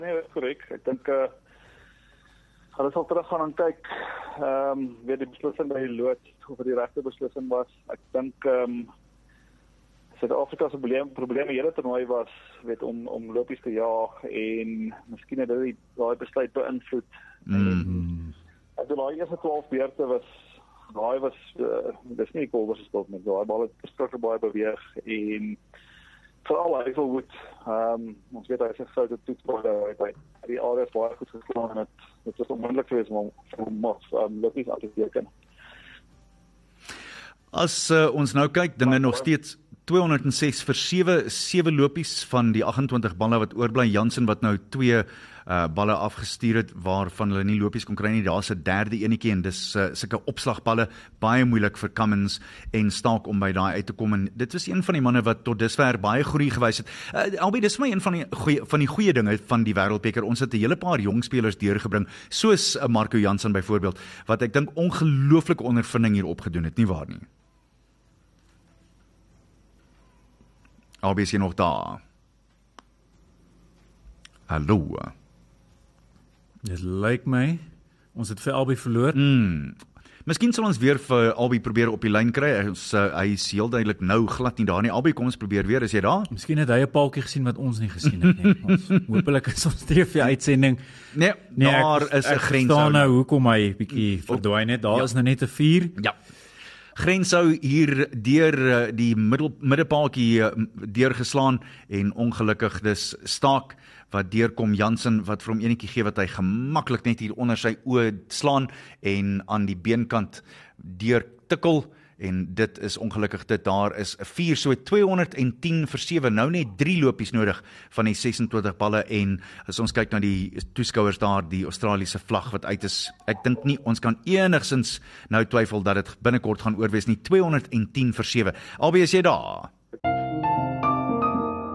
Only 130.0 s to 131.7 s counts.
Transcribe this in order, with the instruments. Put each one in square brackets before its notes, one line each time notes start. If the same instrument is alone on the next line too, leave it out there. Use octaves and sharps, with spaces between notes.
[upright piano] C2 F5
D#3
A5
C3
C3 D6
A#3
D#6
A#3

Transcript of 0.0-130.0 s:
nee, korrek. Ek dink uh hulle sal terug gaan en kyk ehm um, weet die beslissing by die lood of dit die regte beslissing was. Ek dink ehm um, Suid-Afrika se probleem probleme hele toernooi was weet om om lopies te jaag en miskien het dit daai besluit beïnvloed. Mm. Ek dink daai eerste 12 beurte was daai was uh, dis nie cool was dit met daai bal het struktuur baie beweeg en veral hy wil goed ehm um, ons weet hy het gesê dit toe by by die areas baie goed geslaan en dit dit was onmoontlik geweest om om mos um, lopies aan te teken. As uh, ons nou kyk dinge nog steeds 206 vir 7 7 lopies van die 28 balle wat oorbly Jansen wat nou 2 uh balle afgestuur het waarvan hulle nie lopies kon kry nie. Daar's 'n derde enetjie en dis uh, sulke opslagballe baie moeilik vir Cummins en Staak om by daai uit te kom en dit was een van die manne wat tot dusver baie groei gewys het. Uh, Albei dis vir my een van die goeie van die goeie dinge van die Wêreldbeker. Ons het 'n hele paar jong spelers deurgebring soos uh, Marco Jansen byvoorbeeld wat ek dink ongelooflike ondervinding hier opgedoen het, nie waar nie? Jy nog daar? Hallo. Dit lyk my ons het vir Albei verloor. Mm. Miskien sal ons weer vir Albei probeer op die lyn kry. Ons uh, hy is heel duidelik nou glad nie daar nie. Albei, kom ons probeer weer. Is jy daar? Miskien het hy 'n paaltjie gesien wat ons nie gesien het nie. Ons hoopelik is ons TV uitsending. Nee, nee daar ek, is 'n grens. Daar nou hoekom hy bietjie verdwyn het. Daar ja. is nou net 'n 4. Ja grenshou hier deur eh, die middel middelpaadjie eh, deurgeslaan en ongelukkig dis staak wat deurkom Jansen wat vir hom enetjie gee wat hy gemaklik net hier onder sy oë slaan en aan die beenkant deur tikkel en dit is ongelukkig dit daar is 'n 4 so 210 vir 7 nou net 3 lopies nodig van die 26 balle en as ons kyk na die toeskouers daar die Australiese vlag wat uit is ek dink nie ons kan enigsins nou twyfel dat dit binnekort gaan oorwees nie. 210 vir 7 albei is jy daar?